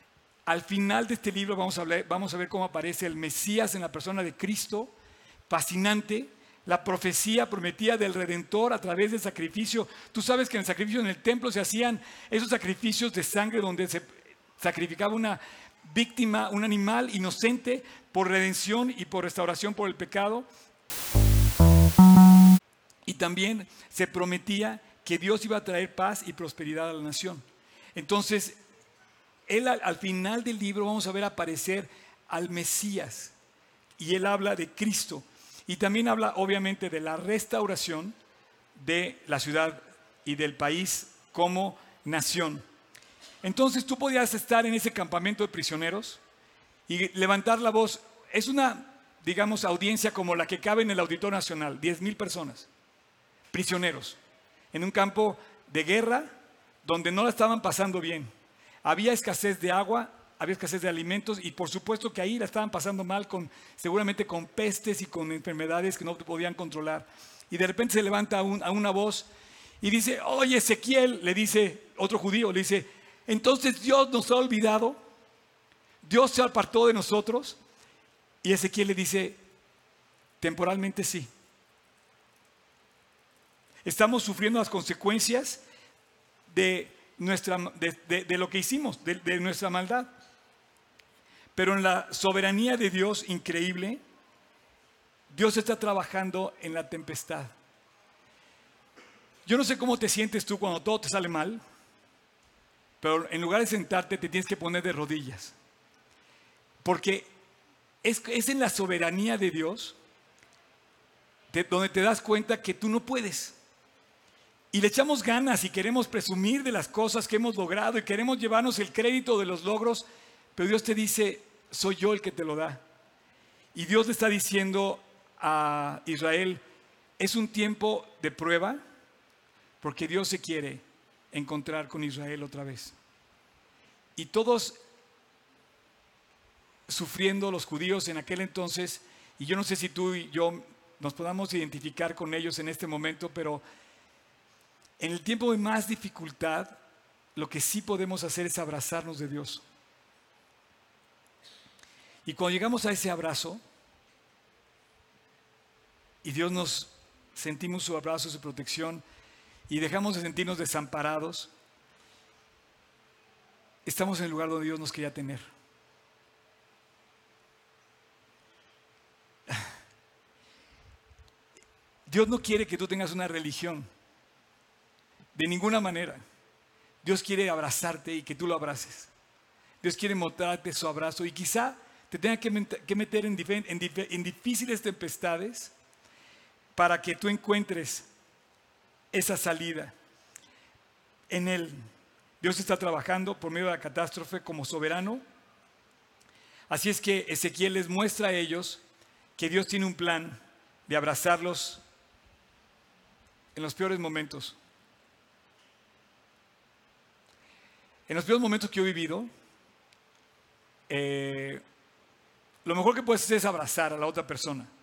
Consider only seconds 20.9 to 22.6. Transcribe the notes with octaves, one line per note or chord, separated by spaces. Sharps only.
G#1
E2
F#3
F#3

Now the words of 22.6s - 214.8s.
Y también se prometía que Dios iba a traer paz y prosperidad a la nación. Entonces, él al, final del libro vamos a ver aparecer al Mesías y él habla de Cristo. Y también habla obviamente de la restauración de la ciudad y del país como nación. Entonces tú podías estar en ese campamento de prisioneros y levantar la voz. Es una, digamos, audiencia como la que cabe en el Auditorio Nacional, 10 mil personas, prisioneros, en un campo de guerra donde no la estaban pasando bien. Había escasez de agua, había escasez de alimentos y por supuesto que ahí la estaban pasando mal con seguramente con pestes y con enfermedades que no podían controlar. Y de repente se levanta a una voz y dice, oye Ezequiel, le dice otro judío, le dice, entonces Dios nos ha olvidado, Dios se apartó de nosotros. Y Ezequiel le dice, temporalmente sí. Estamos sufriendo las consecuencias de, nuestra, de, lo que hicimos, de nuestra maldad. Pero en la soberanía de Dios increíble, Dios está trabajando en la tempestad. Yo no sé cómo te sientes tú cuando todo te sale mal, pero en lugar de sentarte te tienes que poner de rodillas. Porque es, en la soberanía de Dios donde te das cuenta que tú no puedes. Y le echamos ganas y queremos presumir de las cosas que hemos logrado y queremos llevarnos el crédito de los logros, pero Dios te dice, soy yo el que te lo da. Y Dios le está diciendo a Israel, es un tiempo de prueba porque Dios se quiere encontrar con Israel otra vez. Y todos sufriendo los judíos en aquel entonces, y yo no sé si tú y yo nos podamos identificar con ellos en este momento, pero en el tiempo de más dificultad, lo que sí podemos hacer es abrazarnos de Dios. Y cuando llegamos a ese abrazo, y Dios nos sentimos su abrazo, su protección y dejamos de sentirnos desamparados, estamos en el lugar donde Dios nos quería tener. Dios no quiere que tú tengas una religión, de ninguna manera. Dios quiere abrazarte y que tú lo abraces. Dios quiere mostrarte su abrazo y quizá te tenga que meter en, difíciles tempestades para que tú encuentres esa salida en Él. Dios está trabajando por medio de la catástrofe como soberano. Así es que Ezequiel les muestra a ellos que Dios tiene un plan de abrazarlos en los peores momentos. En los peores momentos que he vivido, eh, lo mejor que puedes hacer es abrazar a la otra persona,